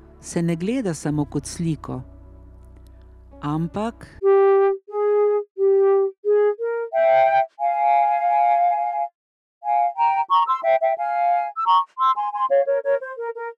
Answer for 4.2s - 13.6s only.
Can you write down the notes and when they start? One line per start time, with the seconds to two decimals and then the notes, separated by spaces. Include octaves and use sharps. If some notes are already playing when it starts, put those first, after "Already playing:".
4.22 G4
4.89 G#4
5.57 G4
6.24 G#4
6.59 A#4
6.92 E5 G5
7.60 F5 G#5
9.62 F5 G#5
9.97 G5 A#5
10.30 A#5 C#6
10.47 C6 E6
10.64 E5 G5
10.81 E5 G5
10.97 F5 G#5
11.57 E6
11.65 A#5 C#6
11.99 C6 E6
12.16 G#5 C6
12.33 G#5 C6
12.49 C#5 F5
12.66 A#4 C#5
12.83 A#4 C#5
13.01 C5
13.17 A#4
13.35 A#4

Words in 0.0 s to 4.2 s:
se ne gleda samo kot sliko, ampak